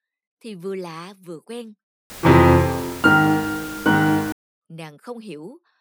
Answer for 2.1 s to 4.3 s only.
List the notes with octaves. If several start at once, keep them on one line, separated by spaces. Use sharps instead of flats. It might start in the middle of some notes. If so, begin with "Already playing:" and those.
F2 C3 E3
G#2 D#3 F6
G#2 D#3 F#6